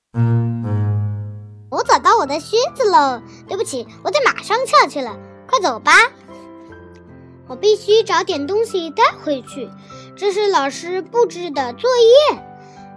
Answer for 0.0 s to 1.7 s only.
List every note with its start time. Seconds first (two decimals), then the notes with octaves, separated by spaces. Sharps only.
0.15 A#2
0.64 G#2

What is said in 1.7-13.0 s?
我找到我的靴子喽！对不起，我得马上下去了。快走吧，我必须找点东西带回去。这是老师布置的作业。